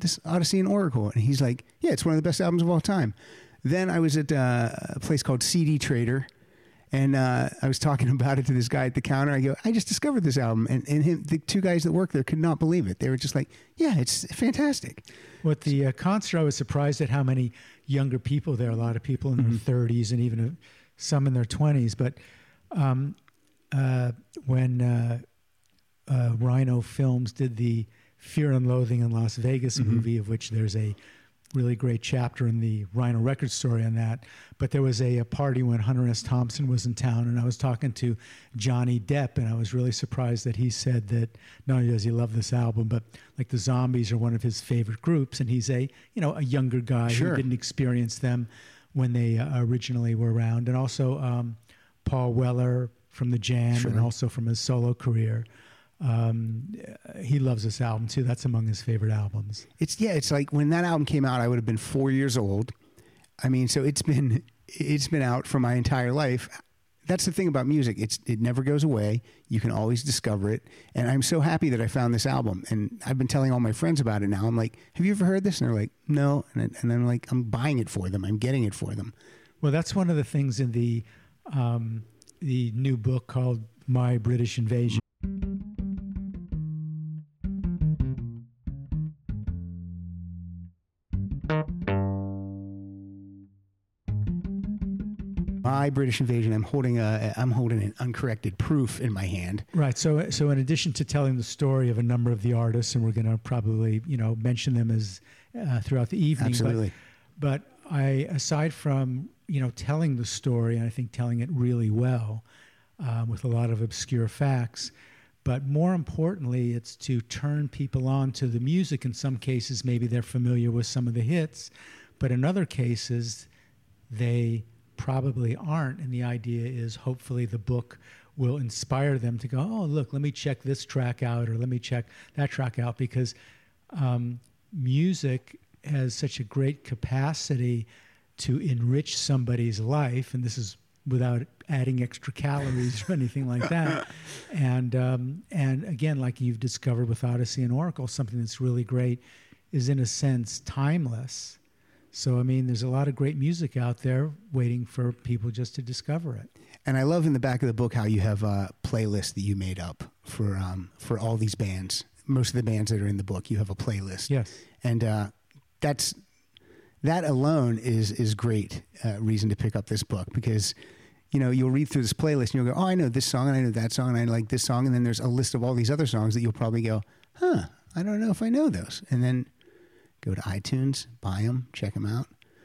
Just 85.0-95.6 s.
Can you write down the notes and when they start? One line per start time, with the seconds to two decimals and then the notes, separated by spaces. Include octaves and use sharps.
85.23 G3
85.42 G3
85.60 G#3
85.79 G3
85.97 G3
86.16 G3
86.34 F3
86.52 D#3
87.44 G3
87.64 F3
87.81 D#3
88.00 C3
88.18 A#2
88.67 C#3
88.92 D#3
89.29 G#2
89.47 F2
91.13 G2
91.31 C#3
91.44 C#3
91.49 D#3
91.68 F3
91.82 F2
91.87 G2
94.08 G#2
94.27 F3
94.44 G3
94.64 G#3
94.81 G3
95.00 G#3
95.19 G3
95.37 F3
95.48 G3